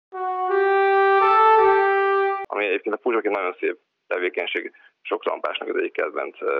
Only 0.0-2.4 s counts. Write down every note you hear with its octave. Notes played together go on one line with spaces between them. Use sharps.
F#4
G4
A4
G4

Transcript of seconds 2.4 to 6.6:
Ami egyébként a pushback egy nagyon szép tevékenység, sok rampásnak az egyik kedvenc